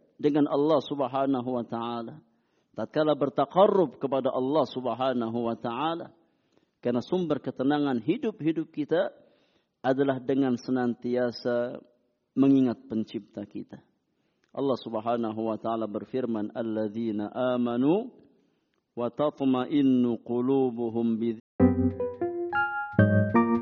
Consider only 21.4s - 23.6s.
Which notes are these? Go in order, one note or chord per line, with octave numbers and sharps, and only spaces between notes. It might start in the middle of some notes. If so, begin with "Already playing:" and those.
F#2 B3 C4 G4
B4
F4
G#5 F6
G#2 F#3 C#5 D#5 G6
A#3 F4 A#5 D6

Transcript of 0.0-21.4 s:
dengan Allah Subhanahu wa taala tatkala bertakarrub kepada Allah Subhanahu wa taala karena sumber ketenangan hidup-hidup kita adalah dengan senantiasa mengingat pencipta kita. Allah Subhanahu wa taala berfirman, "Alladzina amanu wa tatma'innu qulubuhum bi